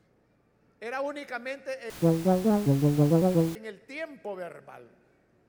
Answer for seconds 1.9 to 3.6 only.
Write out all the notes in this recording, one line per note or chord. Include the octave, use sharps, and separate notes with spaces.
E3
F#3
A3
G#3
C#3
D3
D3
E3
F#3
E3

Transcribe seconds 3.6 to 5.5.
en el tiempo verbal.